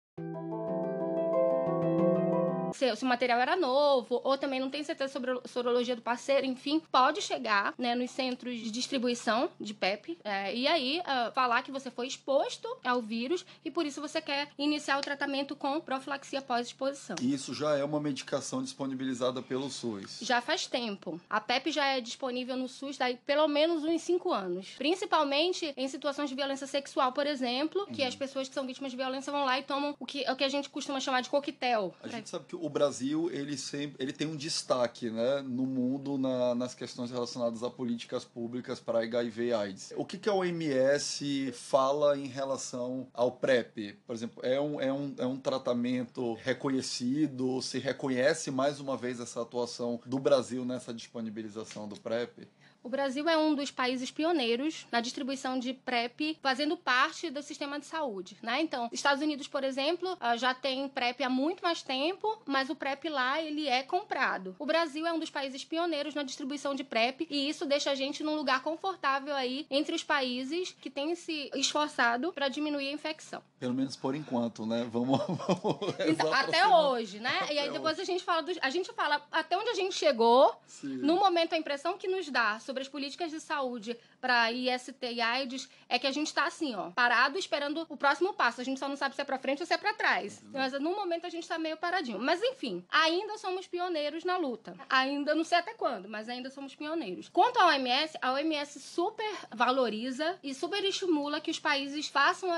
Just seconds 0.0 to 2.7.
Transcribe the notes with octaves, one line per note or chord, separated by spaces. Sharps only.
E3 G4
E4
A3
F#3 C4
G4
E4
E5
C5
C4
E3 F#4
E3 E5
F#3 C5
E3 D#5
B4
C4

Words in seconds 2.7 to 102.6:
se, se o material era novo ou também não tem certeza sobre a sorologia do parceiro, enfim, pode chegar, né, nos centros de distribuição de PEP é, e aí uh, falar que você foi exposto ao vírus e por isso você quer iniciar o tratamento com profilaxia pós-exposição. Isso já é uma medicação disponibilizada pelo SUS? Já faz tempo. A PEP já é disponível no SUS daí pelo menos uns 5 anos. Principalmente em situações de violência sexual, por exemplo, que uhum. as pessoas que são vítimas de violência vão lá e tomam o que, o que a gente costuma chamar de coquetel. A gente sabe que o Brasil ele sempre ele tem um destaque né, no mundo na, nas questões relacionadas a políticas públicas para HIV e AIDS. O que, que a OMS fala em relação ao PrEP? Por exemplo, é um, é um, é um tratamento reconhecido? Se reconhece mais uma vez essa atuação do Brasil nessa disponibilização do PrEP? O Brasil é um dos países pioneiros na distribuição de PrEP, fazendo parte do sistema de saúde, né? Então, Estados Unidos, por exemplo, ah, já tem PrEP há muito mais tempo, mas o PrEP lá ele é comprado. O Brasil é um dos países pioneiros na distribuição de PrEP e isso deixa a gente num lugar confortável aí entre os países que têm se esforçado para diminuir a infecção. Pelo menos por enquanto, né? Vamos, vamos até hoje, né? Até e aí depois hoje. a gente fala do, a gente fala até onde a gente chegou. Sim. No momento a impressão que nos dá sobre as políticas de saúde para IST e AIDS é que a gente está assim, ó, parado esperando o próximo passo. A gente só não sabe se é para frente ou se é para trás. Uhum. Mas no momento a gente está meio paradinho. Mas enfim, ainda somos pioneiros na luta. Ainda não sei até quando, mas ainda somos pioneiros. Quanto à OMS, a OMS super valoriza e super estimula que os países façam a